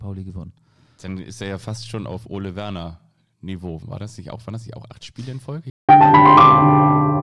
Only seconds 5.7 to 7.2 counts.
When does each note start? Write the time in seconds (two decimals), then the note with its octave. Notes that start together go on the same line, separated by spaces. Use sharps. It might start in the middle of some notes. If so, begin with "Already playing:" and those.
5.89 D3 G5
6.01 A5
6.13 D3 B5
6.25 C6
6.37 D3 D6
6.62 D3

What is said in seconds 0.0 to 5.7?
Pauli gewonnen. Dann ist er ja fast schon auf Ole Werner Niveau. War das nicht auch, waren das nicht auch acht Spiele in Folge?